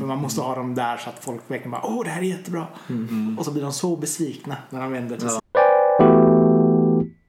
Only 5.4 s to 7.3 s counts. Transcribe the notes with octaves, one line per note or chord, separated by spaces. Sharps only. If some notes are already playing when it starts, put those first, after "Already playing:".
B4 C5 D5 G5 G#5
E3 A3 B3 E4 F#4 G4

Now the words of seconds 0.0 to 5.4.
för man måste ha dem där så att folk verkligen bara åh det här är jättebra. Och så blir de så besvikna när de vänder till Ja.